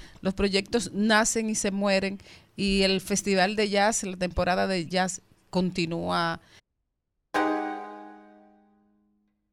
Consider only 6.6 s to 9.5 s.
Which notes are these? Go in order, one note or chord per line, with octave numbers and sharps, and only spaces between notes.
G#3 D#4 G4 F#5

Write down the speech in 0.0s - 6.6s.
Los proyectos nacen y se mueren. Y el Festival de Jazz, la temporada de jazz, continúa